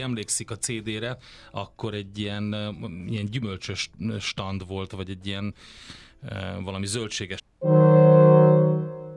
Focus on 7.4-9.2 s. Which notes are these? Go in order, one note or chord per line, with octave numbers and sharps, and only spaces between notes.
D#3 F#3 C5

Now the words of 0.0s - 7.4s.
emlékszik a CD-re, akkor egy ilyen, ilyen gyümölcsös stand volt, vagy egy ilyen valami zöldséges